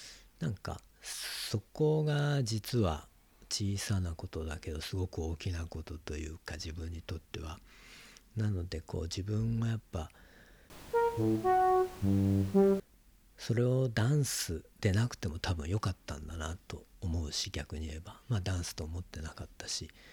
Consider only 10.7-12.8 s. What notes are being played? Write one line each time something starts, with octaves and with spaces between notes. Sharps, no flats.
A#4
A2
F#4
G2
G3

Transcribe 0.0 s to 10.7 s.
なんかそこが実は小さなことだけどすごく大きなことというか自分にとっては。なのでこう自分がやっぱ